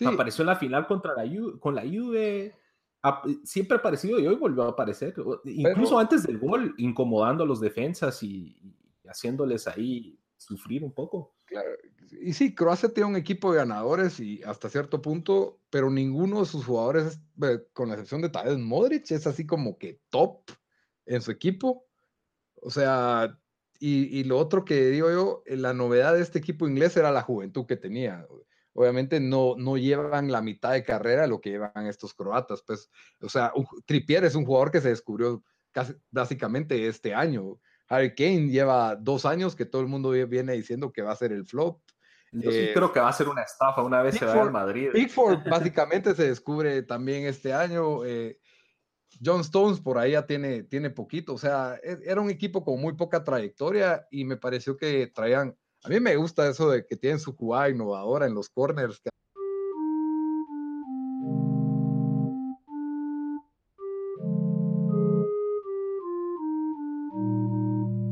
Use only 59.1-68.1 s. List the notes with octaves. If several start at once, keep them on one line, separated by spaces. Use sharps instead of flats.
G4
D#4
D4
C4
C3 D#3 G#3
D4
G4
D3 F3 G#3
G#4
G4
F4
D#4
D4
A#2 G3 D#4
D#4